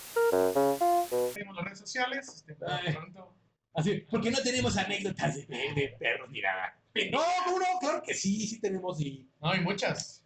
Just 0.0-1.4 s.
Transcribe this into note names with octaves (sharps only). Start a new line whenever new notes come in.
A#4
F#2
C#3
F4
B2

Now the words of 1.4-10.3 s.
dimos las redes sociales. Este, pronto. Así, porque no tenemos anécdotas de, de perros ni nada. No, no, no, claro que sí, sí tenemos y... No, hay muchas.